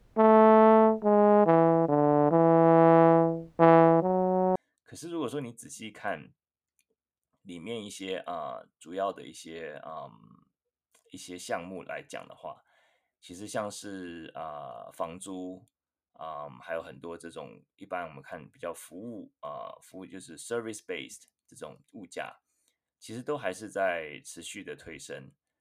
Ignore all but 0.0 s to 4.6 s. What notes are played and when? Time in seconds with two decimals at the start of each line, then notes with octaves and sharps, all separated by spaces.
0.17 A3
1.03 G#3
1.46 E3
1.88 D3
2.31 E3
3.59 E3
4.02 F#3